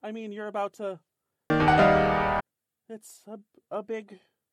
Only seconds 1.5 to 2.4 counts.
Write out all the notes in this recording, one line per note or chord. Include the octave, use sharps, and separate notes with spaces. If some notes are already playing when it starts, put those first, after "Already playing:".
Already playing: D#3 A#3 D5
D#2
F#5
G3 D#5 F5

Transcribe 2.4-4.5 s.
It's a a big,